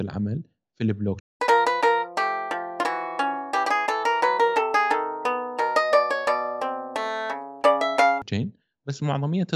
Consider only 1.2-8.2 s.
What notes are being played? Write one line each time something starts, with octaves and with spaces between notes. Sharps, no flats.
B4
F3 A#4
B4
F3 A#4
A3 G4
F3
F4
E3 F#4
C#4
E3 G4
G4
G#4
E3 A4
A#4
F#3 B4
A#4
C3 A4
G#4
D#3 A4
B3
B2 A#4
D#5
B2 D5
C#5
B2 D5
C4
A3
C#3
C#3 D5
E5
C#3 F5